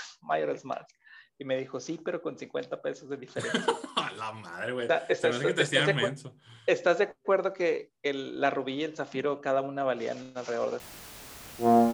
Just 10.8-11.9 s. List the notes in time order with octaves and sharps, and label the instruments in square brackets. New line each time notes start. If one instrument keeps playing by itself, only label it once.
[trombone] A#2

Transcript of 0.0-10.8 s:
Majora's Mask. Y me dijo, sí, pero con 50 pesos de diferencia. A la madre, güey. Está- Se está- me hace que te está- hacían está- menso. ¿Estás de acuerdo que el, la Rubí y el Zafiro cada una valían alrededor de